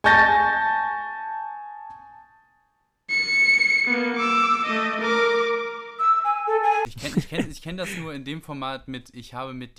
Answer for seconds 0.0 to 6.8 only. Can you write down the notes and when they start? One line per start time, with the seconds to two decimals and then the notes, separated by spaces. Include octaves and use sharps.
0.04 G#5 A5 C#6 G6 A6 A#6
3.10 C#7
3.87 A#3 B3
4.16 D6 E6
4.65 A3 D#5
5.01 A#4 D6
5.99 E6
6.24 G#5
6.47 A4
6.63 G#5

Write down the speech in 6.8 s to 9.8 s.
ich kenne ich kenn, ich kenn das nur in dem Format mit, ich habe mit